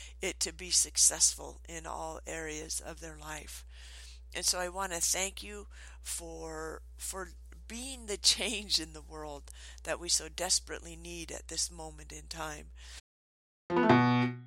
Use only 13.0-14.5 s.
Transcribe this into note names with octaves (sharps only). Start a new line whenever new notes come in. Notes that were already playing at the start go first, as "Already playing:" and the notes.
F3
B3
A3
B2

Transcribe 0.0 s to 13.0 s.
it to be successful in all areas of their life. And so I want to thank you for for being the change in the world that we so desperately need at this moment in time.